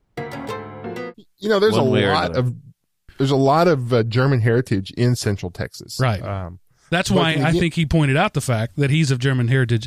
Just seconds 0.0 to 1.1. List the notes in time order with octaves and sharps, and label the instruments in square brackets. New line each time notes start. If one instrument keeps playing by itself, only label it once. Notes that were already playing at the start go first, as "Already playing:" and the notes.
[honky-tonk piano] D2 B6 [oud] A#3
[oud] D#2 C#4
G#2 A4 C5
[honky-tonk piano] F3 A#3 F#4
[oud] B3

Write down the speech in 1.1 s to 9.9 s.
You know, there's One a lot of there's a lot of uh, German heritage in Central Texas. Right. Um, That's But why I think he pointed out the fact that he's of German heritage